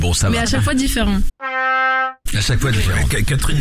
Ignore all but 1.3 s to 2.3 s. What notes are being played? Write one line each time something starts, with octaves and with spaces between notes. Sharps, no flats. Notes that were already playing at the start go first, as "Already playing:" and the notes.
C4